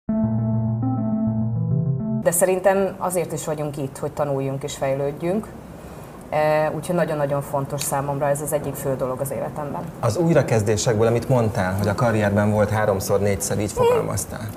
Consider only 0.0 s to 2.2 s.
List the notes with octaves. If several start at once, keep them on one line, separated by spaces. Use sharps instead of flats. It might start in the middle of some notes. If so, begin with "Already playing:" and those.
A3
A#2
A3
A#2
A#2
C4
A3
A3
A#2
A#2
E3
C3
C3
A3